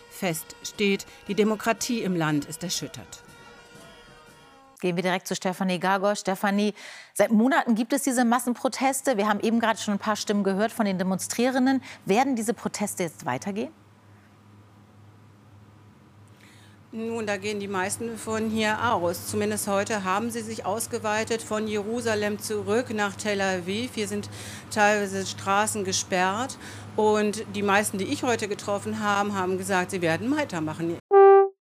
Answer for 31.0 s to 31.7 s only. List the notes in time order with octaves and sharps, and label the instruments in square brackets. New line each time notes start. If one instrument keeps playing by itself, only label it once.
[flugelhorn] G4